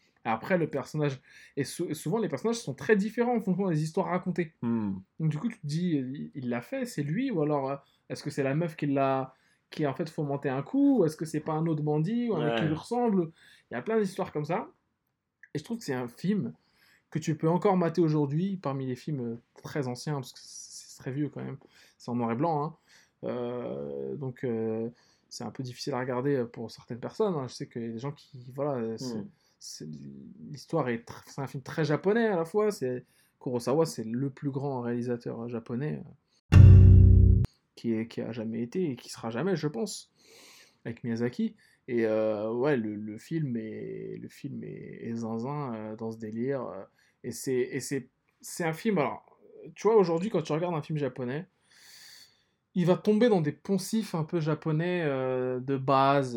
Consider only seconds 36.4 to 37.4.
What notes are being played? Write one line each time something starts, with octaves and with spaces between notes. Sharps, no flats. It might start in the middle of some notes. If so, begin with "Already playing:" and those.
F#1 B1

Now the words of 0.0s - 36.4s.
Après le personnage et sou- souvent les personnages sont très différents en fonction des histoires racontées. Hmm. Donc du coup, tu te dis, il- l'a fait, c'est lui, ou alors euh, est-ce que c'est la meuf qui l'a, qui a en fait fomenté un coup, ou est-ce que c'est pas un autre bandit, ou un mec qui lui ressemble? Il y a plein d'histoires comme ça. Et je trouve que c'est un film que tu peux encore mater aujourd'hui parmi les films euh, très anciens, parce que c'est très vieux quand même. C'est en noir et blanc, hein. Euh, donc euh, c'est un peu difficile à regarder pour certaines personnes. hein. Je sais qu'il y a des gens qui, voilà, l'histoire est, c'est un film très japonais à la fois. C'est Kurosawa, c'est le plus grand réalisateur euh, japonais euh,